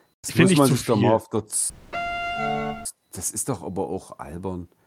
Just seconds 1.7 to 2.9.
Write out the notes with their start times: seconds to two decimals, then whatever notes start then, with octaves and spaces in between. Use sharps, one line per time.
1.93 F5
2.37 D3 A3 F#5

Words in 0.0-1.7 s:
das muss man sich doch mal auf der